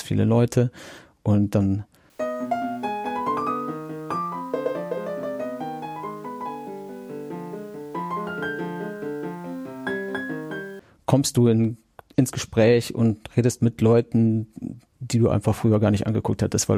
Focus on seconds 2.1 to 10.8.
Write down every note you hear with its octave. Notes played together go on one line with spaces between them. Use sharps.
B3 D#5
B2
F5
B2
G#3 G#5
B3 G#5
B5
D3 C6
D6
B3 D#6
D#3
D#3
F3 D6
C4 B5
D3 C5
C5
F3 D5
C5
G#3
D5
C3
D5
B3 D#5
D#3 G5
D#3 G#5
B5
G#3 C6
B3 B5
B5
D3 G#5
G3
B3
D3
F3
G#3
D3
F3 B5
C6
G#3
F6
D3
G6
F3
G#3
D3
F3
C4
C3
G3 G#6
C4
G#6
D#3
G3 G6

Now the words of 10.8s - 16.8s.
kommst du in, ins Gespräch und redest mit Leuten, die du einfach früher gar nicht angeguckt hättest, weil